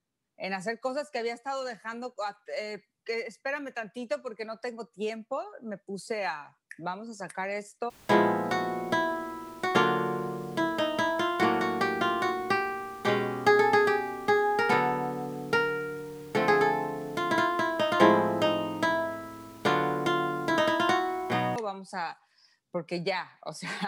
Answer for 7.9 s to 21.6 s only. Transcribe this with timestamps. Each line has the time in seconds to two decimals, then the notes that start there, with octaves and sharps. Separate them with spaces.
8.09 A#2 F3 G#3 B3 E4
8.51 F#4
8.92 E4
9.63 F#4
9.75 D3 F#3 A#3 D4 F4
10.57 E4
10.78 D#4
10.99 E4
11.19 F4
11.40 A2 F#3 A#3 D4 F#4
11.61 F#4
11.81 G4
12.01 F4
12.22 F#4
12.50 G4
13.05 B2 G#3 C#4 G4
13.46 G#4
13.59 A4
13.73 G#4
13.87 G4
14.28 G#4
14.59 A#4
14.69 D3 F#3 B3 A4
15.53 A#4
16.35 D3 F3 A3 C4 A4
16.48 G#4
16.61 A4
17.17 F4
17.31 E4
17.38 F4
17.59 E4
17.79 D#4
17.92 F4
18.00 A2 F3 G#3 C4 E4
18.42 D#4
18.83 E4
19.65 D3 F#3 B3 D4 F4
20.06 F4
20.48 E4
20.58 D#4
20.67 E4
20.80 F4
20.89 F#4
21.30 B2 F#3 B3 D#4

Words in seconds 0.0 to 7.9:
en hacer cosas que había estado dejando, eh, que espérame tantito porque no tengo tiempo, me puse a, vamos a sacar esto,